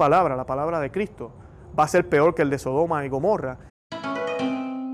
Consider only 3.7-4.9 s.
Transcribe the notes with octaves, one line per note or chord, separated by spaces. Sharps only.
E4
C#4
B4
D#5
C4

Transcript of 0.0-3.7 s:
palabra, la palabra de Cristo, va a ser peor que el de Sodoma y Gomorra.